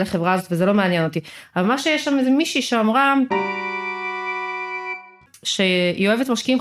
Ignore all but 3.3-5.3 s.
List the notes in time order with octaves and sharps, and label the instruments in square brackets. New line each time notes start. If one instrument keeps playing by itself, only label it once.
[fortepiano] G3 A#5 [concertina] F#4 B5 [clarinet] D6 [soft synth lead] D7